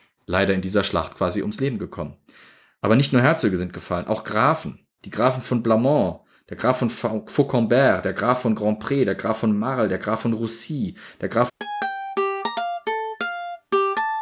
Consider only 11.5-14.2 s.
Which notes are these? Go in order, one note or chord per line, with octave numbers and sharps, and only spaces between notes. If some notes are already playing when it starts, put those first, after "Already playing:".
G#5
G5
G4
A#5
F5
A4
F5
G4
A5